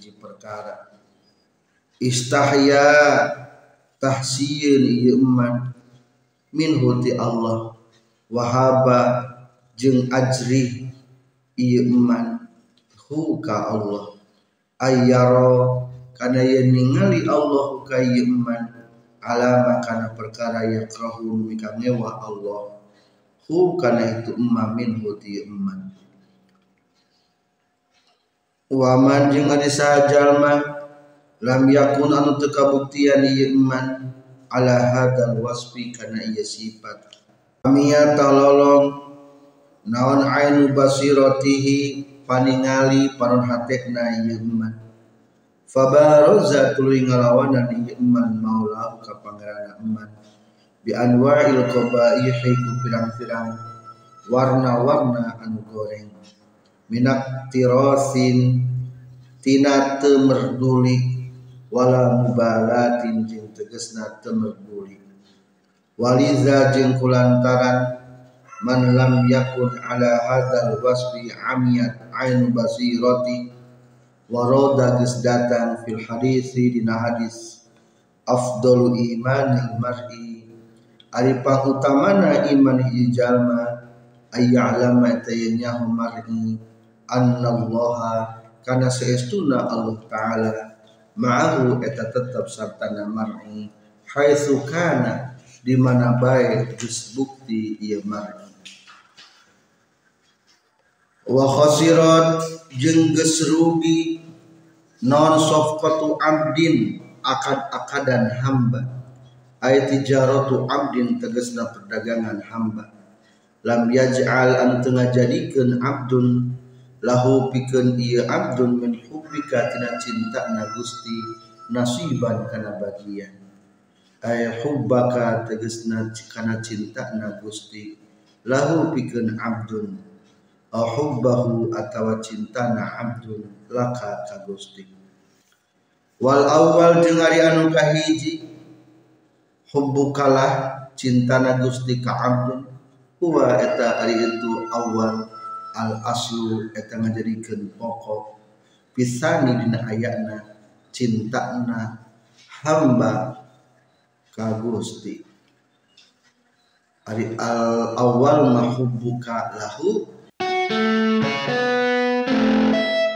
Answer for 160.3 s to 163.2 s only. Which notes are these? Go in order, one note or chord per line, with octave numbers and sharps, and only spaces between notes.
F#4
A3
C#3 C#5
B3
A3 C4
E5